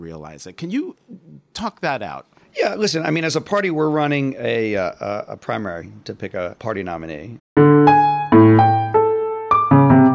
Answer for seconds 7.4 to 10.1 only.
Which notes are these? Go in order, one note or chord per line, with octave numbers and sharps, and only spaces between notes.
D3
G#5
A2
G5
A4
D6
C#3
C3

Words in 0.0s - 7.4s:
realize it. Can you talk that out? Yeah, listen. I mean, as a party, we're running a, uh, a primary to pick a party nominee,